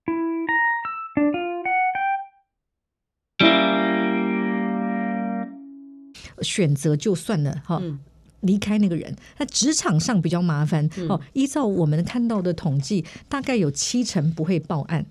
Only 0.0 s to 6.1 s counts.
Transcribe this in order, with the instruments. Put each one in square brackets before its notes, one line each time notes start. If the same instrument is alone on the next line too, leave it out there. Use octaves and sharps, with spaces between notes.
[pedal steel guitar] E4
A#5
E6
D4
F4
F#5
G5
[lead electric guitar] G3 A#3 [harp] C#4 E4 E5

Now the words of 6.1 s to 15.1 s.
选择就算了，哈。离开那个人，那职场上比较麻烦哦。依照我们看到的统计，大概有七成不会报案。